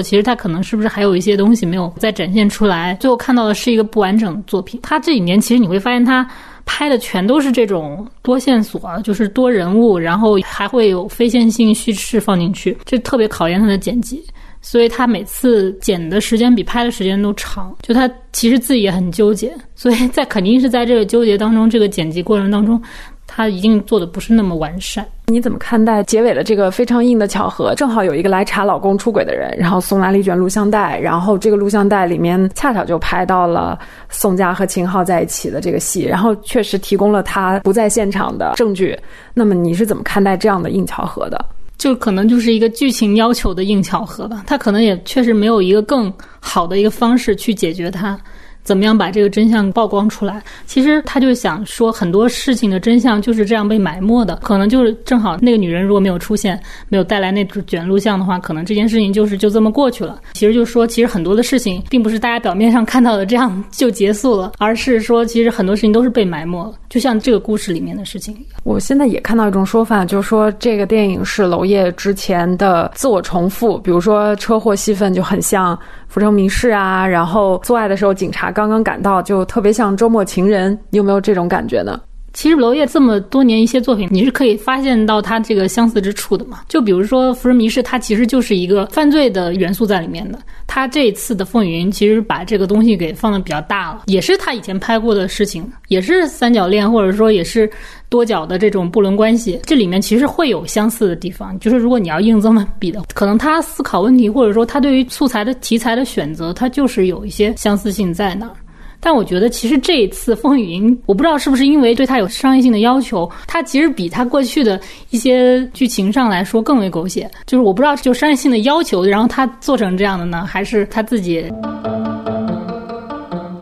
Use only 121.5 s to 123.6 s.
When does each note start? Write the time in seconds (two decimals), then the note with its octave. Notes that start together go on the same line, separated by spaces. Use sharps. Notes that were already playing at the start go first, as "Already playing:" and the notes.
Already playing: A2
121.64 D4
121.85 A2
122.05 D4
122.27 A2
122.48 F3
122.69 A#3
122.89 A#3
123.10 D4
123.32 F3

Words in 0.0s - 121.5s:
其实他可能是不是还有一些东西没有再展现出来？最后看到的是一个不完整作品。他这几年其实你会发现，他拍的全都是这种多线索，就是多人物，然后还会有非线性叙事放进去，这特别考验他的剪辑。所以他每次剪的时间比拍的时间都长。就他其实自己也很纠结， 所以在肯定是在这个纠结当中，这个剪辑过程当中。他一定做的不是那么完善。你怎么看待结尾的这个非常硬的巧合？正好有一个来查老公出轨的人，然后送来了一卷录像带，然后这个录像带里面恰巧就拍到了宋佳和秦昊在一起的这个戏，然后确实提供了他不在现场的证据。那么你是怎么看待这样的硬巧合的？就可能就是一个剧情要求的硬巧合吧。他可能也确实没有一个更好的一个方式去解决它。怎么样把这个真相曝光出来？其实他就想说，很多事情的真相就是这样被埋没的。可能就是正好那个女人如果没有出现，没有带来那卷录像的话，可能这件事情就是就这么过去了。其实就说，其实很多的事情并不是大家表面上看到的这样就结束了，而是说，其实很多事情都是被埋没了。就像这个故事里面的事情。我现在也看到一种说法，就是说这个电影是娄烨之前的自我重复，比如说车祸戏份就很像。《浮城谜事》啊，然后做爱的时候，警察刚刚赶到，就特别像《周末情人》，你有没有这种感觉呢？其实娄烨这么多年一些作品，你是可以发现到他这个相似之处的嘛？就比如说《浮生谜事》，它其实就是一个犯罪的元素在里面的。他这一次的《风云》其实把这个东西给放的比较大了，也是他以前拍过的事情，也是三角恋，或者说也是多角的这种不伦关系。这里面其实会有相似的地方，就是如果你要硬这么比的，可能他思考问题，或者说他对于素材的题材的选择，他就是有一些相似性在那儿。但我觉得，其实这一次《风云》，我不知道是不是因为对他有商业性的要求，他其实比他过去的一些剧情上来说更为狗血。就是我不知道，就商业性的要求，然后他做成这样的呢，还是他自己